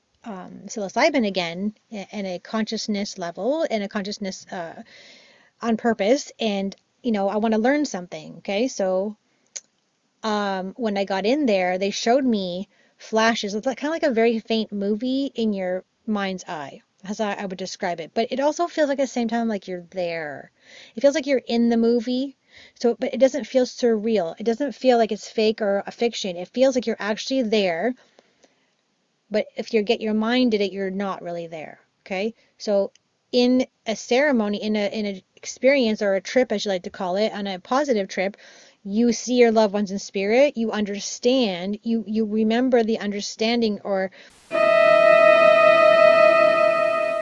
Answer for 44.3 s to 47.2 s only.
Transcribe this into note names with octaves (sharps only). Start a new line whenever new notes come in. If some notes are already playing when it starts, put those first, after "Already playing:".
D#5 E5